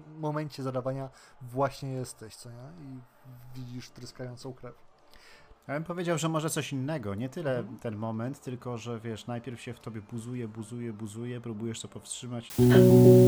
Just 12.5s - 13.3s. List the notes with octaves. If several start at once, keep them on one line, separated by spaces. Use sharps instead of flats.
B2
F#3
B2
F#3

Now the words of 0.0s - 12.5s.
momencie zadawania właśnie jesteś, co nie? I widzisz tryskającą krew. Ja bym powiedział, że może coś innego. Nie tyle mhm. ten moment, tylko że wiesz, najpierw się w tobie buzuje, buzuje, buzuje, próbujesz to powstrzymać